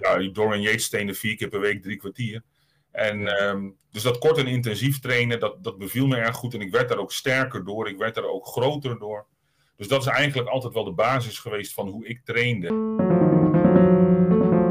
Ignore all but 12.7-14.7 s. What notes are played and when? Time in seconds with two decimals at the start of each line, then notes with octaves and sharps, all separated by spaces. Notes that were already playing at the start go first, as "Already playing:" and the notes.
Already playing: A3
12.99 F#3
13.10 F3
13.21 D#3
13.32 D#3
13.43 D#3
13.54 F3
13.64 F#3
13.76 F#3
14.31 A3
14.41 F#3
14.52 F3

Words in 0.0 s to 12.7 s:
ja. die Dorian Yates trainde vier keer per week drie kwartier. En ehm, dus dat kort en intensief trainen, dat, dat beviel me erg goed en ik werd daar ook sterker door, ik werd daar ook groter door. Dus dat is eigenlijk altijd wel de basis geweest van hoe ik trainde.